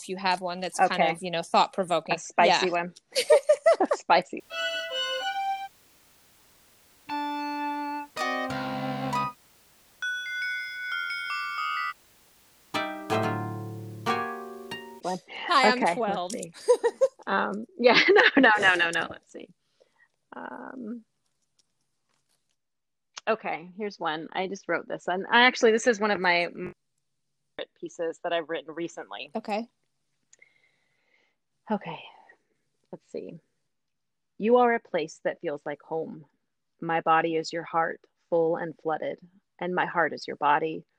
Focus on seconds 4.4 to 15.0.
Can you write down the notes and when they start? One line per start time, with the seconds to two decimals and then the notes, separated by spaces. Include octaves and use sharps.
4.53 E5 F#6
4.92 C5 F#6
5.24 G5
7.10 D4 A5
8.17 C4 F#4 D5 D#5 D#6
8.50 C#2 F5
9.13 B5 D#6
10.02 F#6
10.26 C7
10.42 C#7
10.92 F6
11.10 C#7
11.30 D6
11.58 D#6
11.77 B6
12.74 G3 D#4 G4 D5 E5
13.10 A2 F#3 G3 C5 D#5 E5
13.22 D3 F#3 F4
14.06 A#3 F#4 G4 C5 C#5 G#5
14.71 A#5